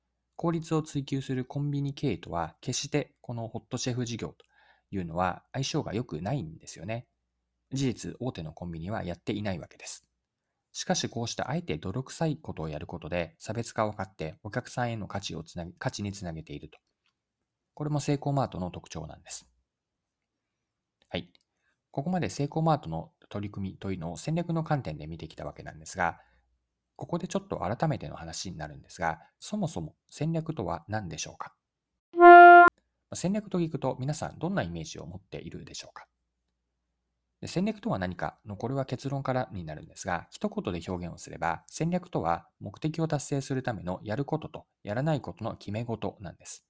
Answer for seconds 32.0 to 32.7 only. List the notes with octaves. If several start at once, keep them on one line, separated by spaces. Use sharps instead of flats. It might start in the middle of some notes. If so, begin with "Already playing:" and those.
F4